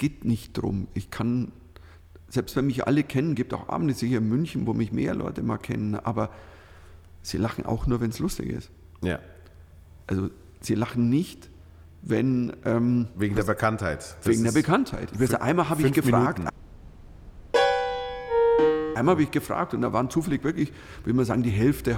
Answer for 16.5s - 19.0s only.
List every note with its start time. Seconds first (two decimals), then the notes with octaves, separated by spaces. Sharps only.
17.54 B4 C#5 G5
18.29 A#4
18.59 D#3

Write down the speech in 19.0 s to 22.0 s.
einmal habe ich gefragt und da waren zufällig wirklich, will man sagen, die Hälfte